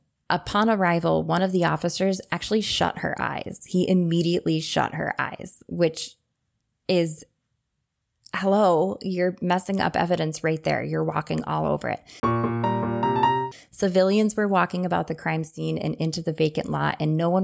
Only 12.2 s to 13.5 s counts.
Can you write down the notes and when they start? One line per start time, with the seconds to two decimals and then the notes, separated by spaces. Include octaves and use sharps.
12.23 A#2 C#6
12.44 A#2
12.63 G3 A#5
12.83 A#2
13.03 C3 A#5
13.16 A5
13.23 C3 A#5